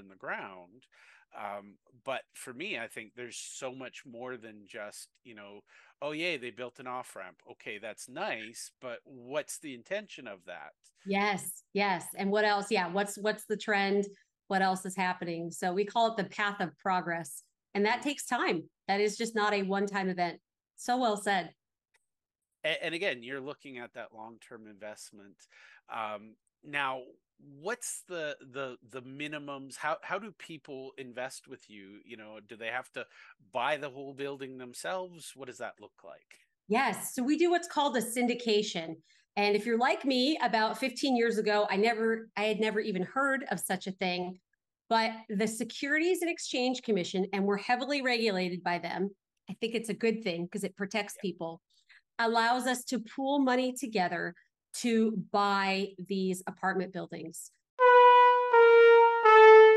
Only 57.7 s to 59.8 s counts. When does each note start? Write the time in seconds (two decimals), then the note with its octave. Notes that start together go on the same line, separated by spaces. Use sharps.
57.81 B4
58.53 A#4
59.25 A4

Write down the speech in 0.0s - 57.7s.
in the ground um, but for me i think there's so much more than just you know oh yeah they built an off ramp okay that's nice but what's the intention of that? Yes yes and what else yeah what's what's the trend? What else is happening? So we call it the path of progress and that takes time. That is just not a one time event. So well said. And, and again you're looking at that long term investment. Um, now what's the the the minimums? How how do people invest with you? You know do they have to buy the whole building themselves? What does that look like? Yes so we do what's called a syndication and if you're like me about 15 years ago i never i had never even heard of such a thing but the securities and exchange commission and we're heavily regulated by them i think it's a good thing because it protects yeah. people allows us to pool money together to buy these apartment buildings.